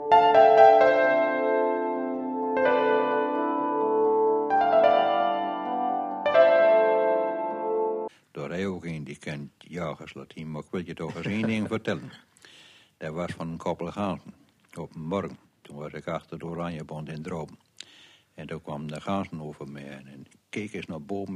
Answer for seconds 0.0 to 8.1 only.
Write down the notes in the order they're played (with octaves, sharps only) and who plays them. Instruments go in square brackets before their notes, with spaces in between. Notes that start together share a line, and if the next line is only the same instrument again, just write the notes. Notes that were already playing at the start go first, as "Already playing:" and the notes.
Already playing: [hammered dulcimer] D3 D4
[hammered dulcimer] A3 [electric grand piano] F5 A5
[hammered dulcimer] D3 [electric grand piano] E5 G5
[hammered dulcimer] D4 [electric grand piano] E5 G5
[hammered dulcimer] F3 [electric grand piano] C5 E5
[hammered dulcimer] C4
A4
F4
F3
C4
A4
F4
[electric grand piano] C5
[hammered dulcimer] D3 [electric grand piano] B4 D5
[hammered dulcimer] A3
D3
E4
D3
A3
D3
E4
[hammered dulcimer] G3 [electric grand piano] G5
[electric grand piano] F5
[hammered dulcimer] B3 [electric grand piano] E5
[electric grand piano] D5 F5
[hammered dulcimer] G3
D4
G3
B3
G3
D4
[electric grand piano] D5
[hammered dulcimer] F3 [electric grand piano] C5 E5
[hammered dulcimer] A3
F3
E4
F3
A3
F3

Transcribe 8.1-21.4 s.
door hij ook een die kent jagers Latijn... maar ik wil je toch eens één ding vertellen... Dat was van een koppel ganzen. Op een morgen. Toen was ik achter de Oranjebond in Droom. En toen kwam de ganzen over mij en ik keek eens naar boven.